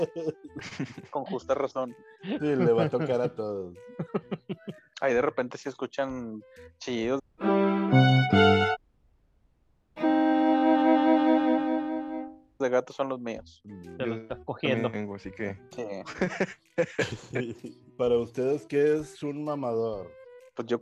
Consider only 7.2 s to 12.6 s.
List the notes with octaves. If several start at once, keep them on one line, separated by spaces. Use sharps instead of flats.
G3 E4
C3 F#5
G2 A4 F5 F#5
C4 D#4